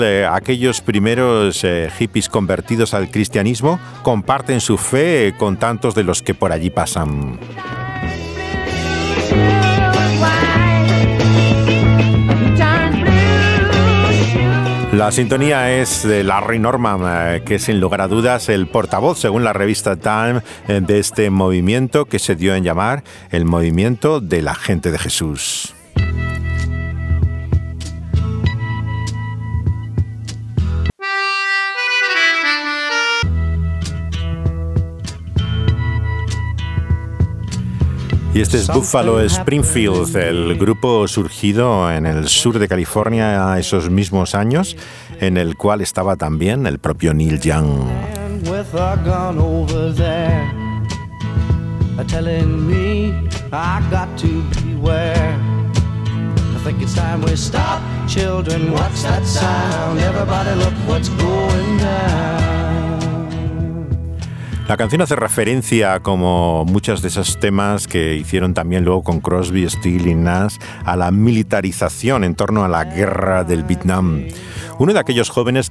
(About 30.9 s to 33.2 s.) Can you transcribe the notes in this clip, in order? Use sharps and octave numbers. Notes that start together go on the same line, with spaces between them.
G4
B4
B4
G4
F#4
E4
E4
D4
D4
A#4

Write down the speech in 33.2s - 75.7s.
Y este es Buffalo Springfield, el grupo surgido en el sur de California esos mismos años en el cual estaba también el propio Neil Young. I think it's time we stop. Children, what's that sound? Everybody look what's going down. La canción hace referencia, como muchos de esos temas que hicieron también luego con Crosby, Steele y Nash, a la militarización en torno a la guerra del Vietnam. Uno de aquellos jóvenes